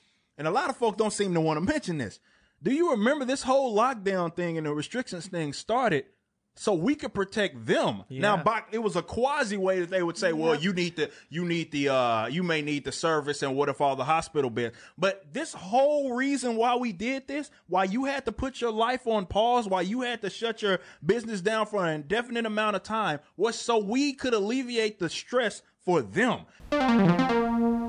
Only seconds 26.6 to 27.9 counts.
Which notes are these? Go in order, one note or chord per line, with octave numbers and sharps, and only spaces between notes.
D4
C4
A#3
G3
E3
F3
C4
A#3